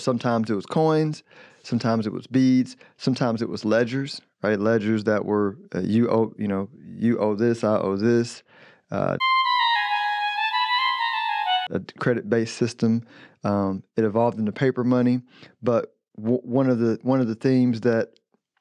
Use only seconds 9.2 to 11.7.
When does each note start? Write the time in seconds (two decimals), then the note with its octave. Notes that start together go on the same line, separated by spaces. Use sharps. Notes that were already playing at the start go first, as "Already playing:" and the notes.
Already playing: C6
9.44 B5
9.59 A#5
9.76 G#5
9.90 G#5
10.37 A5
10.52 B5
10.68 B5
10.78 C6
10.99 A#5
11.14 A5
11.29 G#5
11.45 F#5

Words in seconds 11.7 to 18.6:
a credit-based system. Um, it evolved into paper money, but w- one of the one of the themes that